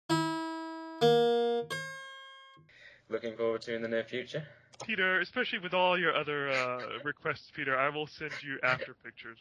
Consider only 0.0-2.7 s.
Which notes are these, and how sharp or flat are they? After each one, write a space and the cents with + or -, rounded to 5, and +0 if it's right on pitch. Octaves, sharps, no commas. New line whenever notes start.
E4 -30
A#3 +20
C5 +45